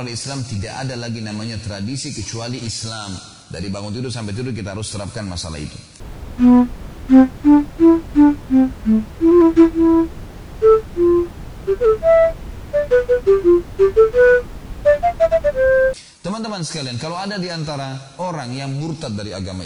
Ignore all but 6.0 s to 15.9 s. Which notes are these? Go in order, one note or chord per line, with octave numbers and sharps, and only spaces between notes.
B3
C4
D4
E4
D4
C4
A3
E4
F4
E4
E4
E4
A4
F4
G4
B4
A4
E5
D5
B4
B4
G4
F4
G4
A4
B4
D5
F5
E5
E5
D5
C5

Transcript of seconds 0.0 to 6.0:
oleh Islam tidak ada lagi namanya tradisi kecuali Islam. Dari bangun tidur sampai tidur kita harus terapkan masalah itu.